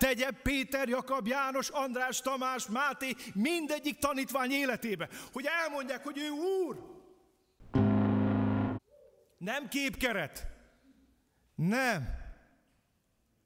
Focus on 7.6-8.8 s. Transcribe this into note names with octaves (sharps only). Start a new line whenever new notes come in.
G#2 C3